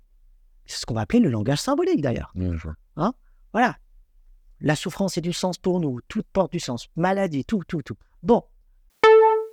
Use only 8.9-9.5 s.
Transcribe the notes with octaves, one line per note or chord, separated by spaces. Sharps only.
A4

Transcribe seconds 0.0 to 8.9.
C'est ce qu'on va appeler le langage symbolique d'ailleurs. Vois. Voilà. La souffrance est du sens pour nous, tout porte du sens, maladie, tout, tout, tout. Bon,